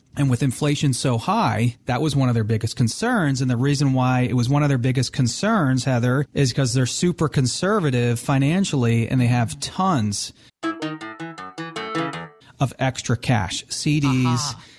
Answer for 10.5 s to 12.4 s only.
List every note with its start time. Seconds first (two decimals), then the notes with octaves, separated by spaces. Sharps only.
10.63 G#2 E4
10.82 D#3 D#4
11.01 A2
11.20 E3
11.38 F#2
11.58 E3
11.76 F#2 A3
11.95 C#3 E3
12.13 E2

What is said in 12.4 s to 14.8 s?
of extra cash, CDs, uh-huh.